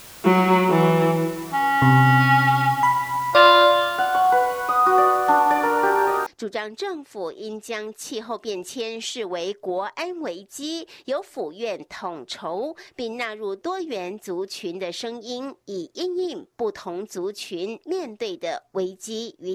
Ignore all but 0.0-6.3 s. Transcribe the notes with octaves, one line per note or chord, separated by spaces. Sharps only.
F#3
E3
C#4
C3
B5
F4 D5
F#5
C#6
B4
D#6
F#4
D5
D4
D5
A#4
G4
D#5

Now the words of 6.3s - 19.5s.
主张政府应将气候变迁视为国安危机，由府院统筹，并纳入多元族群的声音，以应应不同族群面对的危机与。